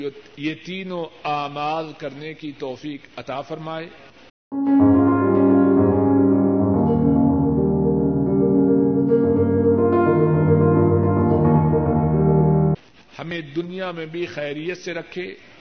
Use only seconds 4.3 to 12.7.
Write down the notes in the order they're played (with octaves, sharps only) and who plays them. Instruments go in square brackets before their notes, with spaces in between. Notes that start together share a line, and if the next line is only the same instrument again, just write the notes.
[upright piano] C#4
C#4
G#2
F4
F4
G3
C#4
F4
G3
G#2
C#4
C#4
G3
G3
C#4
G#2
D#2
A#3
C#3
D#2
D#2
A#3
G3
C#3
A#3
C#3
C#3
G3
A#3
C#3
A#3
C#3
A#3
A#3
G2
A#3
A#3
A#3
F4
F4
D#3
D#3
G2
A#3
F4
G2
A#3
F4
D#2
D#3
D#2
D#2
D#3
D#2
D#3
G3
D#3
G3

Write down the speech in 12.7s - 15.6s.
ہمیں دنیا میں بھی خیریت سے رکھے